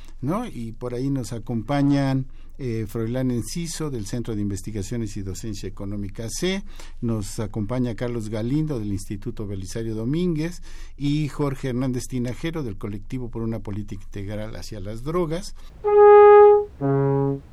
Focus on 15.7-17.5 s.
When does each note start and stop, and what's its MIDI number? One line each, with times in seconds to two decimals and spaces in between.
15.86 16.60 68
16.81 17.31 49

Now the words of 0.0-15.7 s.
¿no? Y por ahí nos acompañan eh, Froilán Enciso del Centro de Investigaciones y Docencia Económica C, nos acompaña Carlos Galindo del Instituto Belisario Domínguez y Jorge Hernández Tinajero del colectivo por una política integral hacia las drogas.